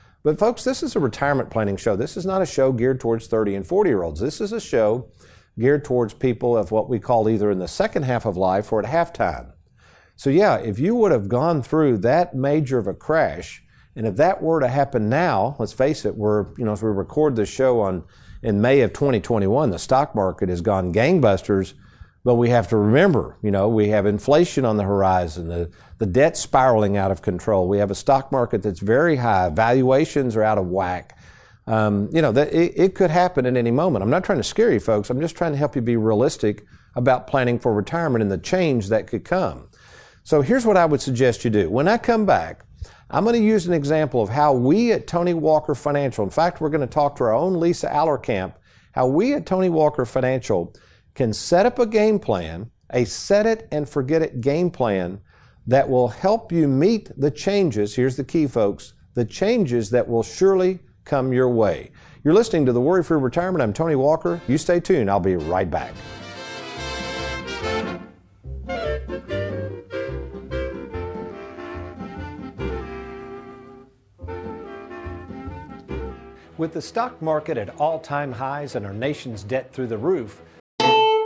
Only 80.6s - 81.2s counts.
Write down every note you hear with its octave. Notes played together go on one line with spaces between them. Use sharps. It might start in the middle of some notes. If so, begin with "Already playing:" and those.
A4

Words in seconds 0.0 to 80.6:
But folks, this is a retirement planning show. This is not a show geared towards 30 and 40 year olds. This is a show geared towards people of what we call either in the second half of life or at halftime. So yeah, if you would have gone through that major of a crash, and if that were to happen now, let's face it, we're, you know, as we record this show on, in May of 2021, the stock market has gone gangbusters, but we have to remember, you know, we have inflation on the horizon, the, the debt spiraling out of control. We have a stock market that's very high. Valuations are out of whack. Um, you know, it, it could happen at any moment. I'm not trying to scare you folks. I'm just trying to help you be realistic about planning for retirement and the change that could come. So here's what I would suggest you do. When I come back, I'm going to use an example of how we at Tony Walker Financial, in fact, we're going to talk to our own Lisa Allerkamp, how we at Tony Walker Financial can set up a game plan, a set it and forget it game plan that will help you meet the changes. Here's the key, folks, the changes that will surely come your way. You're listening to the Worry Free Retirement. I'm Tony Walker. You stay tuned. I'll be right back. With the stock market at all time highs and our nation's debt through the roof,